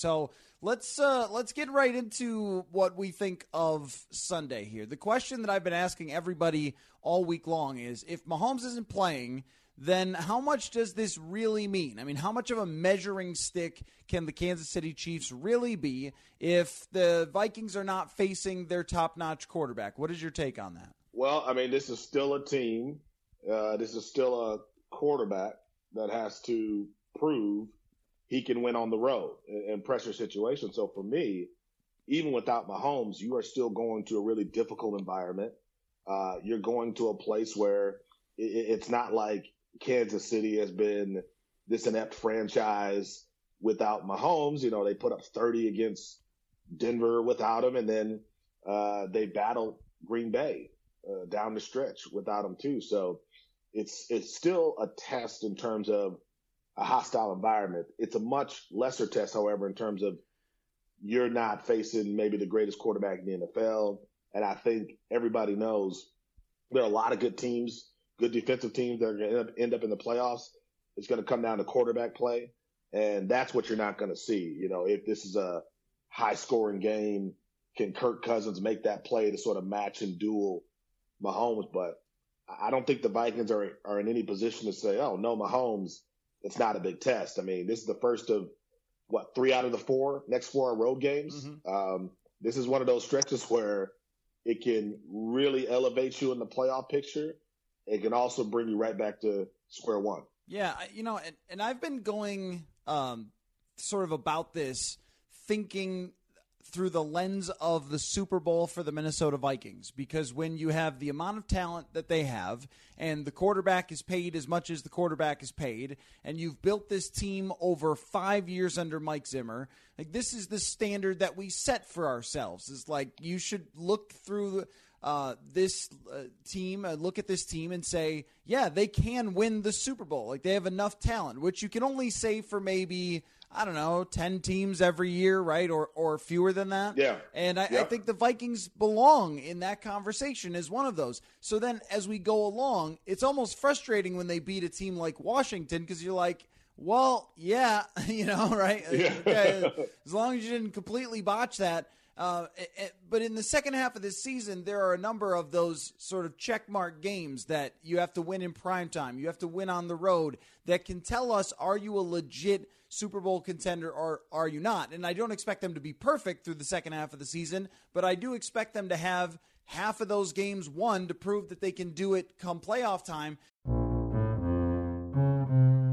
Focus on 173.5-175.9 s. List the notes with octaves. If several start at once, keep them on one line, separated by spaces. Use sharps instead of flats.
A#1
A2
F2
C#3
C3